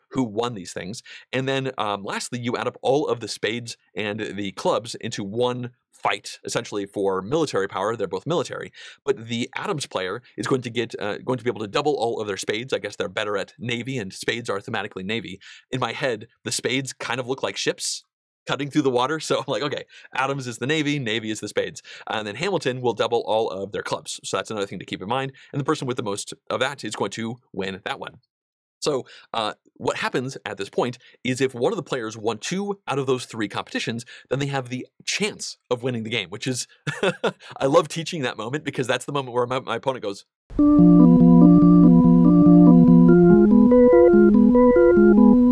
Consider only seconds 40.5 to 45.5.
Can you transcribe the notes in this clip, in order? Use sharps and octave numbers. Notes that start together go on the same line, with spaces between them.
D4
F3
B3
F3
D4
F3
B3
F3
D4
F3
B3
F3
F4
G#3
B3
B4
F4
G#3
B3
B4
F4
G#3
B3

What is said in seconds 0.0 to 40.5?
who won these things. And then um, lastly, you add up all of the spades and the clubs into one fight essentially for military power. They're both military, but the Adams player is going to get uh, going to be able to double all of their spades. I guess they're better at navy, and spades are thematically navy. In my head, the spades kind of look like ships cutting through the water. So I'm like, okay, Adams is the Navy, Navy is the Spades. And then Hamilton will double all of their clubs. So that's another thing to keep in mind. And the person with the most of that is going to win that one. So, uh, what happens at this point is if one of the players won two out of those three competitions, then they have the chance of winning the game, which is, I love teaching that moment because that's the moment where my, my opponent goes,